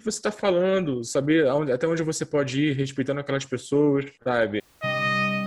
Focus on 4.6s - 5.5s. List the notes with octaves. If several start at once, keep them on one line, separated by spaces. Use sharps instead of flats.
C3 G3 D4 D#5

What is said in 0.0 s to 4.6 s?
você está falando, saber aonde, até onde você pode ir, respeitando aquelas pessoas, sabe?